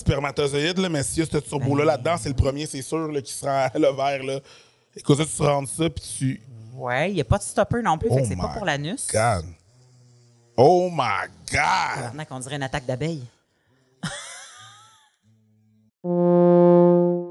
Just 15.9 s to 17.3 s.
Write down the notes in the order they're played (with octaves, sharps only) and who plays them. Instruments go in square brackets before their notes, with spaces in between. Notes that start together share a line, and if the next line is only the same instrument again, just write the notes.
[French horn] F3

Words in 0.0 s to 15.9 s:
spermatozoïde, là, mais s'il y a ce turbo-là là-dedans, c'est le premier, c'est sûr, là, qui sera le vert. Là. Écoute, ça, tu rentres ça, puis tu. Ouais, il n'y a pas de stopper non plus, fait Oh que c'est pas pour l'anus. God. Oh my God! Maintenant qu'on dirait une attaque d'abeille.